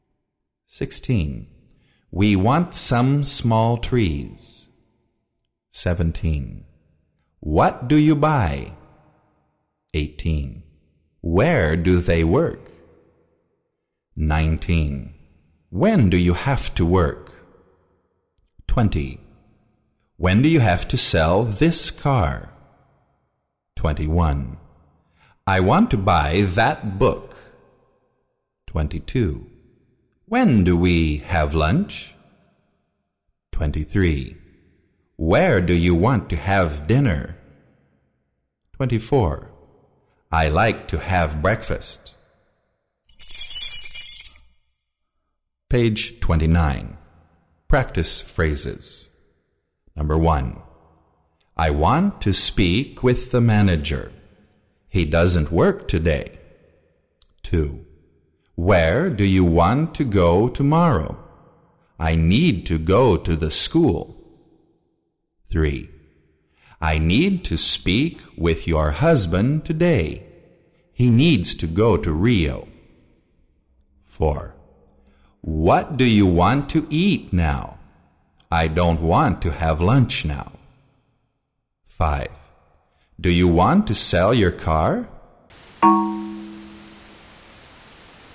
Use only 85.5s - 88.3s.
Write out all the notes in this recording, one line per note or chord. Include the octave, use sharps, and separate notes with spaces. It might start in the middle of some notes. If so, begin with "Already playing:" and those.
G#3 E4 A#5 C#6